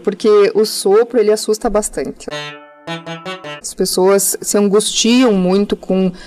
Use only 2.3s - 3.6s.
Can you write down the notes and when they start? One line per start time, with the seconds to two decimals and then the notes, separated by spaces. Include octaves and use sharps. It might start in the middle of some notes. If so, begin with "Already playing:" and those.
2.31 D3
2.87 E3
3.06 E3
3.26 F#3
3.44 D3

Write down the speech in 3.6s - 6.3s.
As pessoas se angustiam muito com